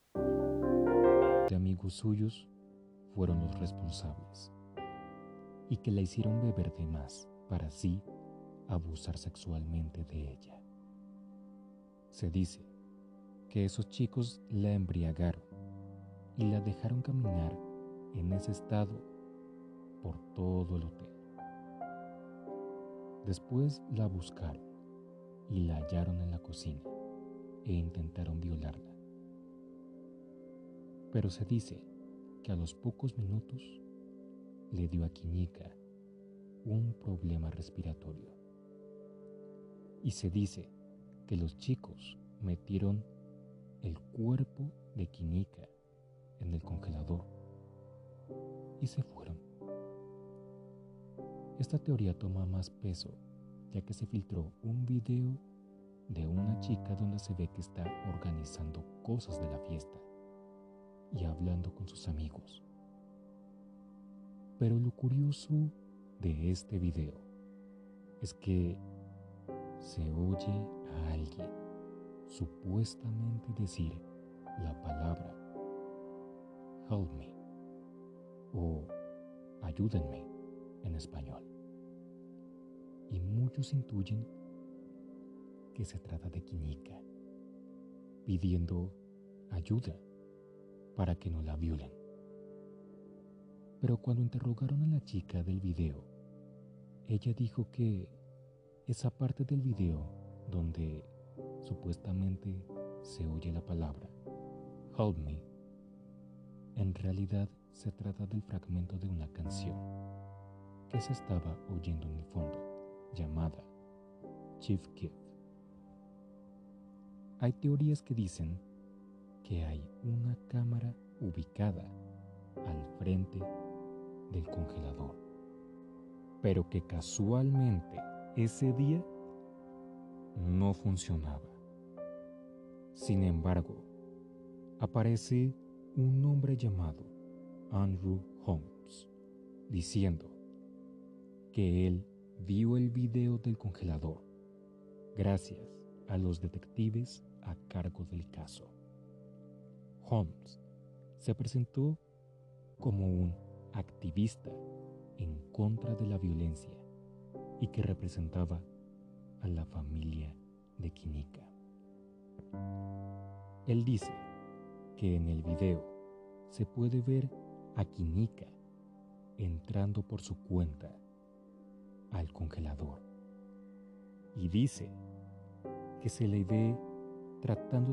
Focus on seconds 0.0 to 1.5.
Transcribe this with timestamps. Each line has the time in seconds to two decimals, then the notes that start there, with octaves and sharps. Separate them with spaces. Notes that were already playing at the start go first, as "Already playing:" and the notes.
0.15 C2 C3 F3 D4 G4
0.39 D4
0.62 C4 F4
0.86 F4 A#4
1.04 G4 C5
1.22 C5 F5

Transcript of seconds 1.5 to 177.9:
de amigos suyos fueron los responsables y que la hicieron beber de más para así abusar sexualmente de ella. Se dice que esos chicos la embriagaron y la dejaron caminar en ese estado por todo el hotel. Después la buscaron y la hallaron en la cocina e intentaron violarla. Pero se dice que a los pocos minutos le dio a Quiñica un problema respiratorio. Y se dice que los chicos metieron el cuerpo de Quiñica en el congelador y se fueron. Esta teoría toma más peso ya que se filtró un video de una chica donde se ve que está organizando cosas de la fiesta y hablando con sus amigos. Pero lo curioso de este video es que se oye a alguien supuestamente decir la palabra help me o ayúdenme en español. Y muchos intuyen que se trata de Quiñica, pidiendo ayuda para que no la violen. Pero cuando interrogaron a la chica del video, ella dijo que esa parte del video donde supuestamente se oye la palabra Help Me, en realidad se trata del fragmento de una canción que se estaba oyendo en el fondo, llamada Chief Keef. Hay teorías que dicen que hay una cámara ubicada al frente del congelador, pero que casualmente ese día no funcionaba. Sin embargo, aparece un hombre llamado Andrew Holmes diciendo que él vio el video del congelador gracias a los detectives a cargo del caso. Holmes se presentó como un activista en contra de la violencia y que representaba a la familia de Quinica. Él dice que en el video se puede ver a Quinica entrando por su cuenta al congelador y dice que se le ve tratando